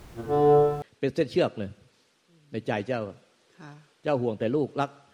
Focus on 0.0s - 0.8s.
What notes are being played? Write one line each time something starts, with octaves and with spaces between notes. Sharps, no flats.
A#2
F2
D3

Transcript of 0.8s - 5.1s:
เป็นเส้นเชือกเลยในใจเจ้าเจ้าห่วงแต่ลูกรัก